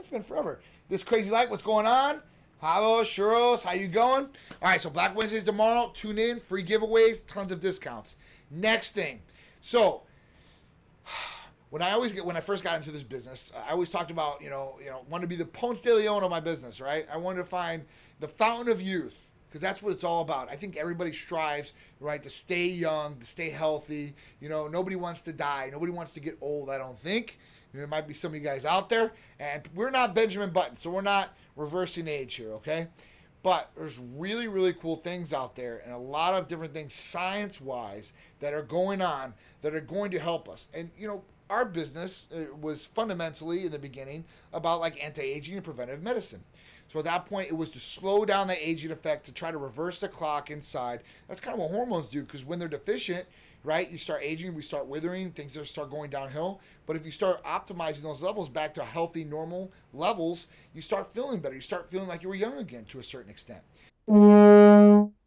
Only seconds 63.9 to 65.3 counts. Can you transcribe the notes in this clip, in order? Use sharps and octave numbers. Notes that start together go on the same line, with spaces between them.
G#3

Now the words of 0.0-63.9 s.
It's been forever. This crazy light, what's going on? Hello, churros, how you going? All right, so Black Wednesdays tomorrow. Tune in, free giveaways, tons of discounts. Next thing, so when I always get when I first got into this business, I always talked about you know you know want to be the Ponce de Leon of my business, right? I wanted to find the fountain of youth because that's what it's all about. I think everybody strives, right, to stay young, to stay healthy. You know, nobody wants to die. Nobody wants to get old, I don't think. There might be some of you guys out there, and we're not Benjamin Button, so we're not reversing age here, okay? But there's really, really cool things out there and a lot of different things science wise that are going on that are going to help us. And, you know, our business uh, was fundamentally in the beginning about like anti aging and preventive medicine. So at that point, it was to slow down the aging effect to try to reverse the clock inside. That's kind of what hormones do because when they're deficient, right, you start aging, we start withering, things just start going downhill. But if you start optimizing those levels back to healthy, normal levels, you start feeling better. You start feeling like you were young again to a certain extent.